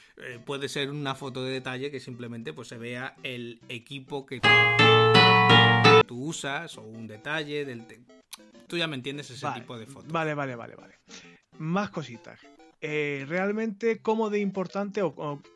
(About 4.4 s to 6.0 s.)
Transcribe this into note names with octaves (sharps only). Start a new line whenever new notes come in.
A#2 G#4
A#2 A4
F#3 B4
A#2 A#4
B3 A4